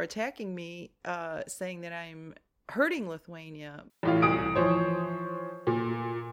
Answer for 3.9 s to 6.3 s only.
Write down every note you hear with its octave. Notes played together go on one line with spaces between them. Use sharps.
A1 A2 F4
C2 E3 D#6 D7
E3 F3 C5 C#5
A#2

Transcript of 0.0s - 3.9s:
attacking me, uh, saying that I'm hurting Lithuania,